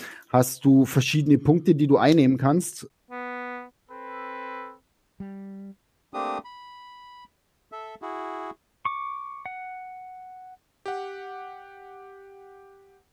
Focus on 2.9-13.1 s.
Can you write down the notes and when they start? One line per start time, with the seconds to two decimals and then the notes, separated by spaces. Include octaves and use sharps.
3.11 B3
3.90 C4 A4 B4
5.20 G3
6.14 A3 A#3 C4 D4 G4 D#6
6.45 B5
7.72 A4 E5
8.02 E4 F#4 G#4
8.85 C#6 D6
9.46 F#5
10.86 G4 F#5